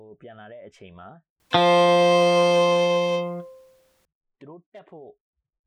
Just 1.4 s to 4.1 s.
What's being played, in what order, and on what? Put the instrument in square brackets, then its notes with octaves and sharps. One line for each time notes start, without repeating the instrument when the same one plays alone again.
[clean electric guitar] F3 [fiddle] C5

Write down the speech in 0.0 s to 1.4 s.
ပြန်လာတဲ့အချိန်မှာ